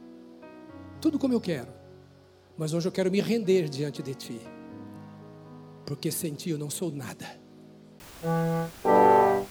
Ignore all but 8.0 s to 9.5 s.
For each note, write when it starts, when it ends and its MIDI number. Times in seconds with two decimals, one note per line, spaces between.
8.22 8.63 52
8.86 9.39 43
8.86 9.39 47
8.86 9.39 55
8.86 9.38 67
8.86 9.25 69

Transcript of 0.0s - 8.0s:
tudo como eu quero. Mas hoje eu quero me render diante de Ti, porque sem Ti eu não sou nada,